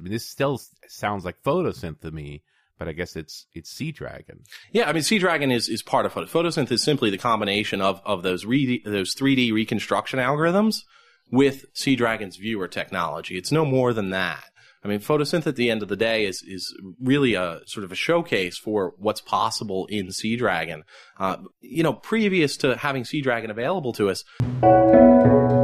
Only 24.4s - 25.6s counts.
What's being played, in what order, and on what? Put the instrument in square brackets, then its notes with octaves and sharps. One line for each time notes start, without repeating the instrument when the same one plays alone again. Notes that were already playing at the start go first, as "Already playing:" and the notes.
Already playing: [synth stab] B2
[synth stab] E4 [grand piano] C#5 F#5
[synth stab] B3 [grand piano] B4 E5
[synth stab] B2 [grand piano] G#4 C#5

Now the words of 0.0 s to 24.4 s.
I mean, this still sounds like photosynth to me, but I guess it's it's Seadragon. Yeah, I mean, Seadragon is, is part of Photo. Photosynth is simply the combination of, of those re- those 3D reconstruction algorithms with Seadragon's viewer technology. It's no more than that. I mean, Photosynth at the end of the day is, is really a sort of a showcase for what's possible in Seadragon. Uh, you know, previous to having Seadragon available to us,